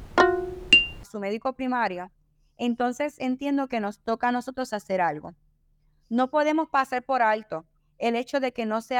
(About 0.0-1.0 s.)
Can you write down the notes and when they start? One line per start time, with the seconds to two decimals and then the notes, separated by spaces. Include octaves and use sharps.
0.18 F4 F#4
0.73 F7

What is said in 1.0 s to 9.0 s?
su médico primario, entonces entiendo que nos toca a nosotros hacer algo. No podemos pasar por alto el hecho de que no se